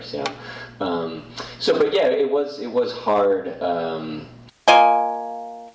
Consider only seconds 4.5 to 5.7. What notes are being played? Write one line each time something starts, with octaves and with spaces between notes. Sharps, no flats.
A#3 F4 D#5 G#5